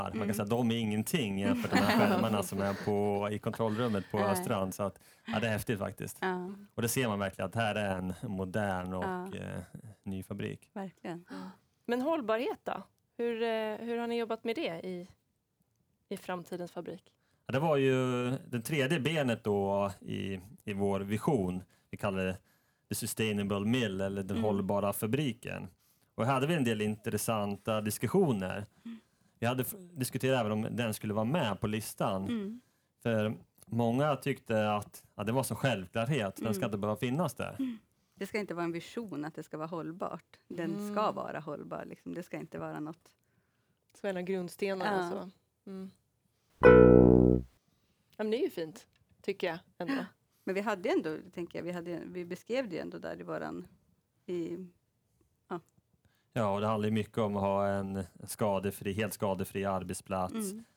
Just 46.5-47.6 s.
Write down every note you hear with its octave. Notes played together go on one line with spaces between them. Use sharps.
B1 A4 B4 B5